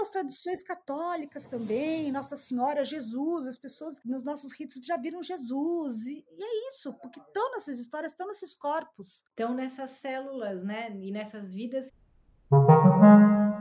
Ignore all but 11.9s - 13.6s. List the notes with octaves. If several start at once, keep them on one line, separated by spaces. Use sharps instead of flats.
C#3
D#3
F#3
G#3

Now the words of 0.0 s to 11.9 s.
as tradições católicas também, Nossa Senhora, Jesus, as pessoas nos nossos ritos já viram Jesus, e, e é isso, porque estão nessas histórias, estão nesses corpos. Estão nessas células, né, e nessas vidas